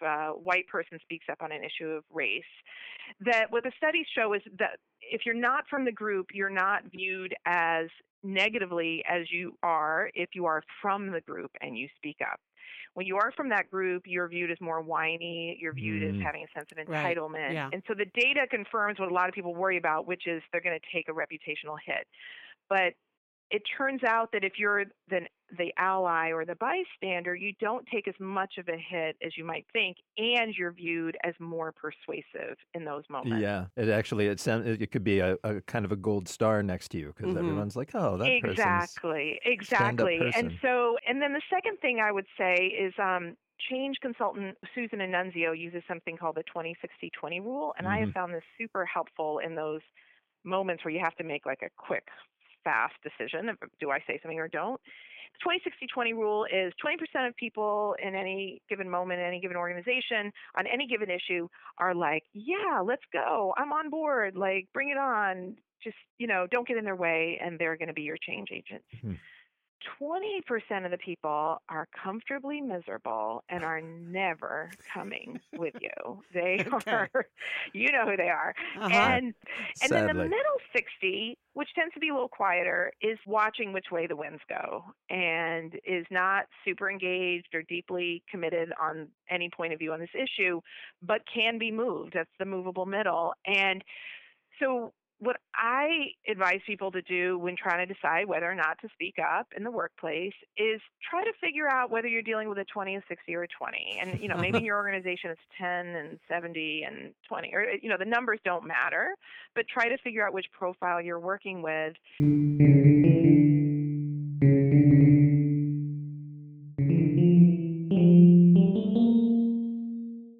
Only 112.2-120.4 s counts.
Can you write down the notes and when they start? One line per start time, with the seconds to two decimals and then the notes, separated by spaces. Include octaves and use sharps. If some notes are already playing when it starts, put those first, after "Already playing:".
Already playing: D3
112.60 D3
112.65 C#3
112.84 D3
113.04 E3
113.24 D3
114.42 C#3
114.72 D3
114.91 C#3
115.01 D3
116.78 C#3
116.89 E3
116.98 D3
117.17 F3
117.37 E3
117.91 G3
117.97 F3
118.56 G3
118.75 A3
118.95 A#3